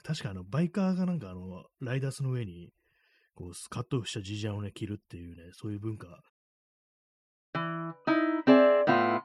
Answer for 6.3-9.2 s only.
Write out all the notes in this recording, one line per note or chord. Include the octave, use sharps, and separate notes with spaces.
E3
D#4 E4
C4 G#4 D5 E5
A2 B3 E4 F4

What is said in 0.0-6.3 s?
確かあの、バイカーがなんかあの、ライダースの上に、こう、カットオフしたジージャンをね、着るっていうね、そういう文化